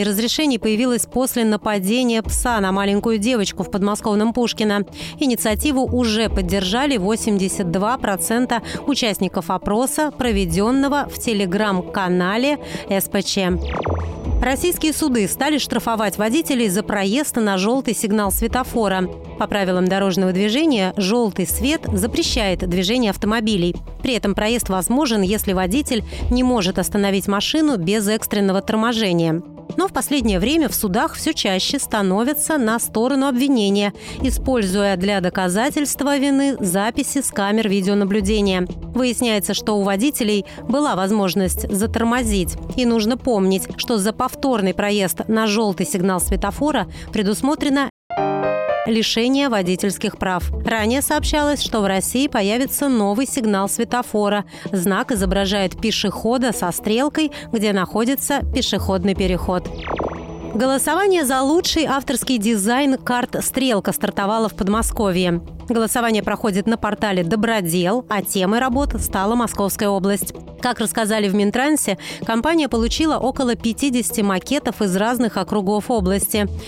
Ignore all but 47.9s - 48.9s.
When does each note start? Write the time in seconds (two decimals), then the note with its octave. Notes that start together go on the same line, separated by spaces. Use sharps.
48.10 F5
48.17 D3 G3 D#5 G5
48.43 C5 D#5
48.69 D5 F5